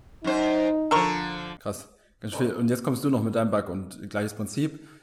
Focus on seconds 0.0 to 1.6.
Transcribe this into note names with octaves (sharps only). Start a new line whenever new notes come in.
F#2 D#4 C5
D3 F3 A4 A#4 C#6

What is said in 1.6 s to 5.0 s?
Krass. Ganz viel. Und jetzt kommst du noch mit deinem Bug und gleiches Prinzip.